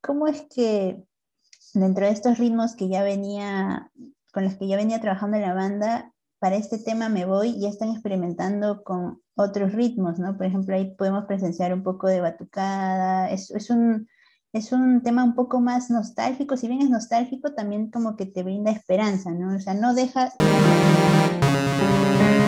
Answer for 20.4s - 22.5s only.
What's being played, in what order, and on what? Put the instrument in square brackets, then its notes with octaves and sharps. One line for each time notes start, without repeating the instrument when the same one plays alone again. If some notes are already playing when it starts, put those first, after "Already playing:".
Already playing: [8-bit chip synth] D#3 G3 [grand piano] G#3 A#3 C4
[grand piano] F3
[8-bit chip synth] C#3
[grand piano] G3
G#3